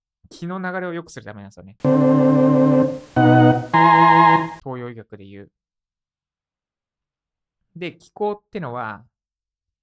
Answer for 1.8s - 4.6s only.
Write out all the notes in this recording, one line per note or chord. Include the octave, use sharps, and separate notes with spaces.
D3 C4
B2 D#4 F#5
E3 G#5 A#5 C6